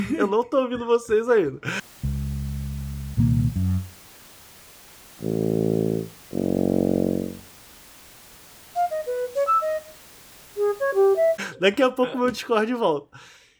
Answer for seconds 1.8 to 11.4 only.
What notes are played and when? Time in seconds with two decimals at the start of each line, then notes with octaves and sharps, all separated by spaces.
2.03 C#2
3.17 C2 A#2 D#3 A#3
3.56 F#2
5.22 A1
6.32 F#1
8.76 F5
8.91 D#5
9.07 B4
9.36 C#5
9.47 E6
9.61 D#5
10.57 G#4
10.80 C#5
10.95 G4
11.16 E5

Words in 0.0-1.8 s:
Eu não tô ouvindo vocês ainda.